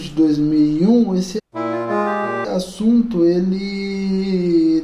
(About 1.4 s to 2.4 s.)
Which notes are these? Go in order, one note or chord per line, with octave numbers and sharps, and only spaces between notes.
A#2 E4
F4
G#3 F4
G4
A#2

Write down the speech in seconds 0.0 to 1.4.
de 2001 esse